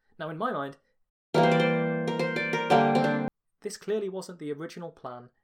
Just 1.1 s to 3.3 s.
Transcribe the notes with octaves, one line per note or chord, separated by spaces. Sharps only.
E3 G3 A#3 A#4
C5
D5
C5
A#4
C5
D5
A#4
D3 G3 A#3 G4
C4
D4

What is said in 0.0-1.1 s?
Now, in my mind,